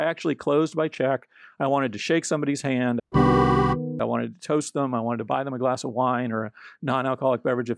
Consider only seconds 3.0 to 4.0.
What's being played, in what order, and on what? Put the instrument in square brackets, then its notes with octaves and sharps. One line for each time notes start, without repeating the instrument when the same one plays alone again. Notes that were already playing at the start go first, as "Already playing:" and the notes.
[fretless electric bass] C2 D4 [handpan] D#3 B3 [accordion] F#4 G4 B5